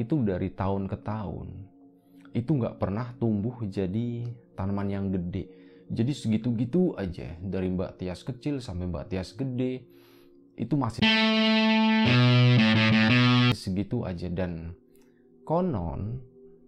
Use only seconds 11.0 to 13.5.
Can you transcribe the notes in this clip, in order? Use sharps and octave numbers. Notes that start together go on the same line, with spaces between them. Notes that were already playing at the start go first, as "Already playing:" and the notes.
A3
B2
A2
A2
A2
B2